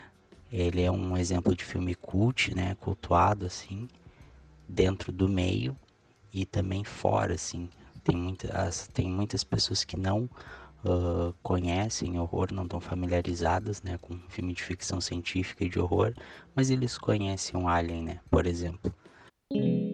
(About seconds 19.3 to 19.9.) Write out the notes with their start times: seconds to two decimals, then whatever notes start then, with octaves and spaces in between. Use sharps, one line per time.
19.51 C#4
19.55 G#3
19.58 C3
19.62 B3
19.66 F3